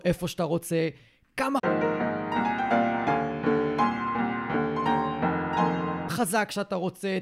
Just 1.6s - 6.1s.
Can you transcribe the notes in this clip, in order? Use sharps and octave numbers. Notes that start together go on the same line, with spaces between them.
A#1 G#2 D#3 C5
A#4
A#1 G#2 D#3
C2 A#2 A#5
G#5
G5
C2 A#2 D5 F5
D#2 D3 F5 G#5
D#2 D3
C2 A#2 G#5 C6
C2 A#2
D#2 D3
C6
D#2 D3 G5 A#5
F1 F2 D#3
A#5
F1 F2 D#3 G#5 C6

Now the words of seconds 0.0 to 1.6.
איפה שאתה רוצה, כמה